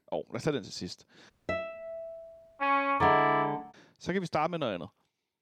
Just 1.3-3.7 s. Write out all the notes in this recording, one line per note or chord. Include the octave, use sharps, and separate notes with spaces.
E5
C#4
D3 G#3 E4 D5 F#5 A#5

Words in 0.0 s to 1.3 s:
Jo, lad os tage den til sidst.